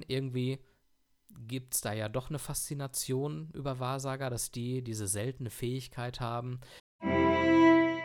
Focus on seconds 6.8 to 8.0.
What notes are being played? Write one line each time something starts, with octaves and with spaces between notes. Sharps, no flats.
F2 C3 G3 E4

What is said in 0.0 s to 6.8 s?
Irgendwie gibt es da ja doch eine Faszination über Wahrsager, dass die diese seltene Fähigkeit haben,